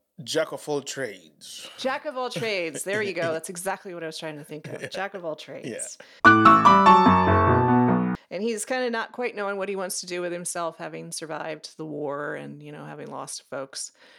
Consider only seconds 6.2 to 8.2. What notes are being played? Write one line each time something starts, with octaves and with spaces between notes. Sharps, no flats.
A2 D6 F#6
A1 C#6 E6
G3 B5 D6
F#3 A5 C#6
F#2
F#1
B2
B3
B1